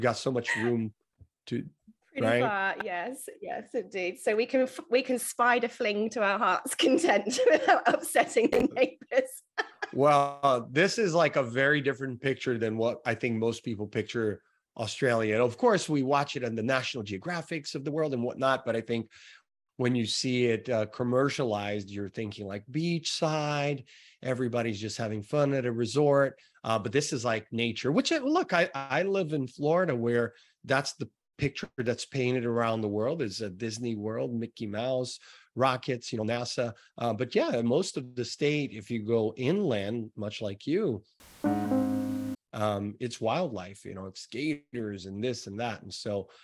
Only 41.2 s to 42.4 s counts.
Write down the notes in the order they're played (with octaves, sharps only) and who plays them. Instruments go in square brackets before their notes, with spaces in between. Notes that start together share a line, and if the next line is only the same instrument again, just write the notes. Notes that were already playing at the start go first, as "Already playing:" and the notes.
[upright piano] G#2 [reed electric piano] D4
[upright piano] G#2
[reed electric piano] C4